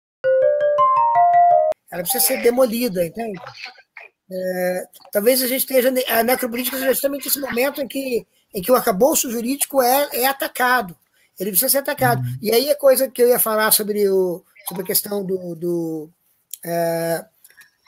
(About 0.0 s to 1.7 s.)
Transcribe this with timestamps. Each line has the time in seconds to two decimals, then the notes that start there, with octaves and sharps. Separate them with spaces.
0.24 C5
0.42 D5
0.61 D5
0.78 C6
0.97 A#5
1.15 F5
1.34 F5
1.51 D#5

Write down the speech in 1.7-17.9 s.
ela precisa ser demolida, entende? É, talvez a gente esteja. A necropolítica seja justamente esse momento em que, em que o arcabouço jurídico é, é atacado. Ele precisa ser atacado. Uhum. E aí é coisa que eu ia falar sobre, o, sobre a questão do, do, é,